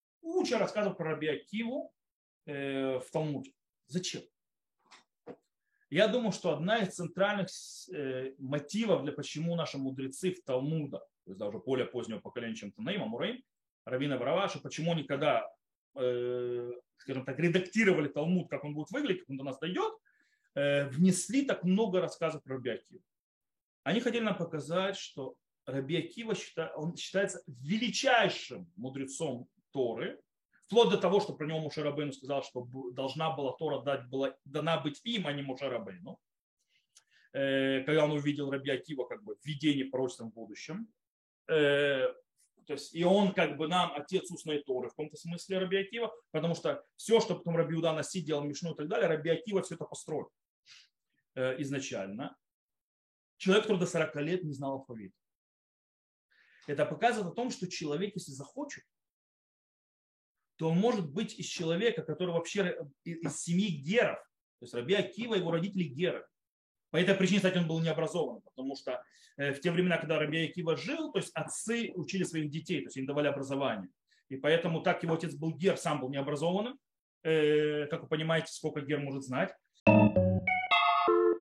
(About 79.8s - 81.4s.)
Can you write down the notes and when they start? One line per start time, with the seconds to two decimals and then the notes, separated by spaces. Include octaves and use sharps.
79.87 A2 F#3 G#3 A3 D#4 A5
80.16 G2 F#3
80.47 F#5
80.71 F5 A5 C#6 D#6
81.08 F4 A4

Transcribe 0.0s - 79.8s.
куча рассказов про Раби Акиву э, в Талмуде. Зачем? Я думаю, что одна из центральных э, мотивов, для почему наши мудрецы в Талмудах то есть даже более позднего поколения, чем Танаим, Амураим, Равина Бараваша, почему они когда, э, скажем так, редактировали Талмуд, как он будет выглядеть, как он до нас дойдет, э, внесли так много рассказов про Рабиакива. Они хотели нам показать, что Раби Акива он считается величайшим мудрецом Торы, вплоть до того, что про него Мушарабейну сказал, что должна была Тора дать, была, дана быть им, а не Мушарабейну. Э, когда он увидел Раби Акива как бы в видении пророчеством в будущем. Э, то есть, и он как бы нам отец устной Торы в каком-то смысле Раби Акива, потому что все, что потом Раби Уда носить, делал Мишну и так далее, Раби Акива все это построил э, изначально. Человек, который до 40 лет не знал алфавита. Это показывает о том, что человек, если захочет, то он может быть из человека, который вообще из семьи геров. То есть Раби Акива, его родители геры. По этой причине, кстати, он был не образован, потому что э, в те времена, когда Раби Акива жил, то есть отцы учили своих детей, то есть им давали образование. И поэтому так его отец был гер, сам был необразованным, э, как вы понимаете, сколько гер может знать,